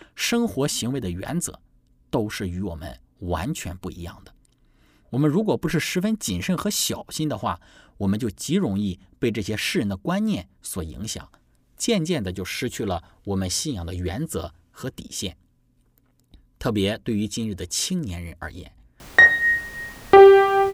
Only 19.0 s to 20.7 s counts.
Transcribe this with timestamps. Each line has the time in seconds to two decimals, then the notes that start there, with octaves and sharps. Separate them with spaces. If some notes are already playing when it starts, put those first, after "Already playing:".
19.19 A#6
20.13 G4